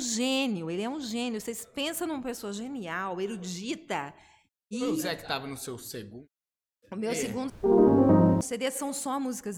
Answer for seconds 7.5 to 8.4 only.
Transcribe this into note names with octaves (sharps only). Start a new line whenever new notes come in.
G3 A#3 G4
F4
D#4
G#1 C#4
C4
G#2 F3 D#4
D#4